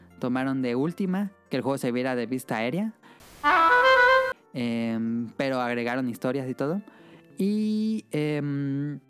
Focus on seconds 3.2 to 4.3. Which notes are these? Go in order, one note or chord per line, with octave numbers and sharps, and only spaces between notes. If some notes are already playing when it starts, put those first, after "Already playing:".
D4
F#4
E4
B4
C5
B4
C5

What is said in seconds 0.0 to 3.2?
Tomaron de Última, que el juego se viera de vista aérea.